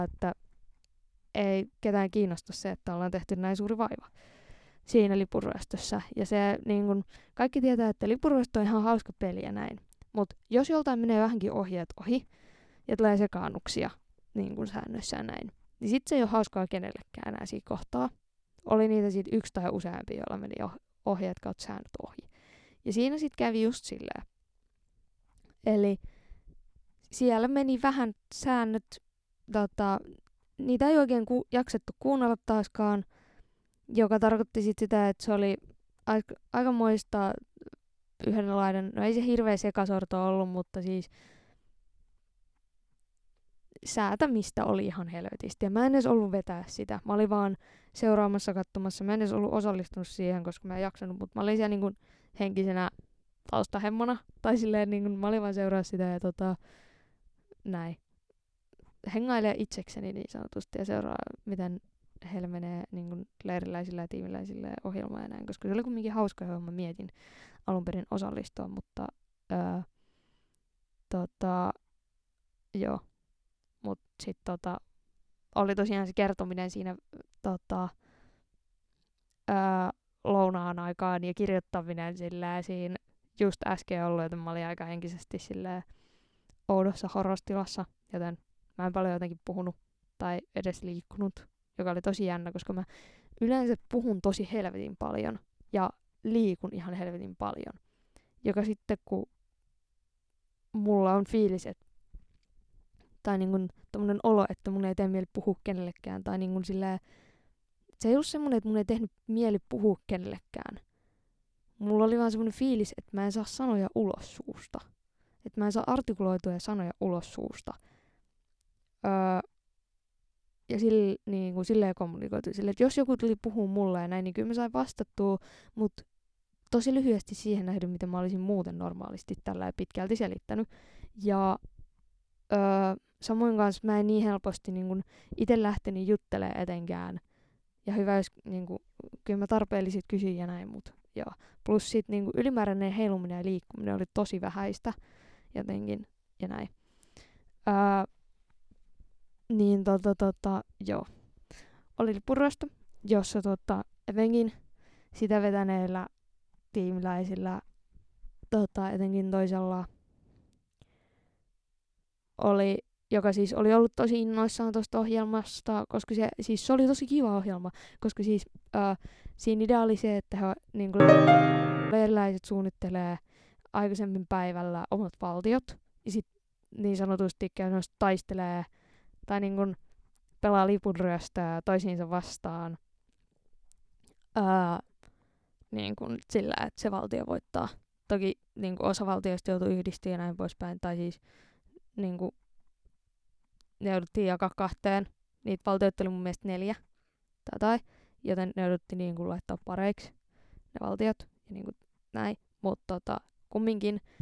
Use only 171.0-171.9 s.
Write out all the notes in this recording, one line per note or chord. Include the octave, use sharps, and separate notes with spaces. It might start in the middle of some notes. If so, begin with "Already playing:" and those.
Already playing: C3 D#3 C#5
D#5
F5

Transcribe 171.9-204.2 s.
leiriläiset suunnittelee aikaisemmin päivällä omat valtiot, ja sitten niin sanotusti käytännössä taistelee, tai niin kuin, pelaa lipunryöstöä toisiinsa vastaan ää, niin kuin sillä, että se valtio voittaa. Toki niin kuin osa valtioista joutui yhdistyä ja näin poispäin, tai siis niin kuin, ne jouduttiin jakaa kahteen. Niitä valtioita oli mun mielestä neljä tai, tai joten ne jouduttiin niin kuin laittaa pareiksi ne valtiot ja niin kuin näin. Mutta tota, kumminkin